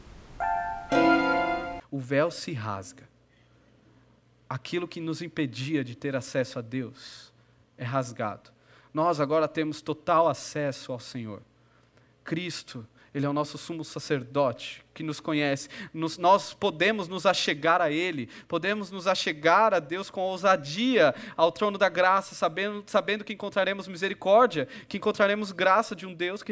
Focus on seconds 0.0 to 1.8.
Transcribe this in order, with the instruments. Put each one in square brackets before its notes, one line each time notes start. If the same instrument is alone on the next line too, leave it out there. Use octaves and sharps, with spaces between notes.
[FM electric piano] F5 G5 A5
[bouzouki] F3 B3 [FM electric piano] C#4 E4 [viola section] F5